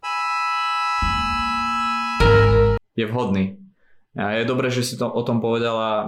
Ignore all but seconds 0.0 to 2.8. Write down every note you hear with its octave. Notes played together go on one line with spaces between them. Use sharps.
G#5 B5 E6
A#3
G#1 A#4